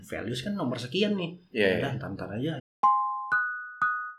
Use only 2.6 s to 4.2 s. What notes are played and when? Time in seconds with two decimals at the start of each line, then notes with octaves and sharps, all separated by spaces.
2.83 G#5 C6
3.32 D#6 F#6
3.82 D#6 F#6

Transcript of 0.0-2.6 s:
values kan nomor sekian nih. Iya, iya. Udah, ntar aja.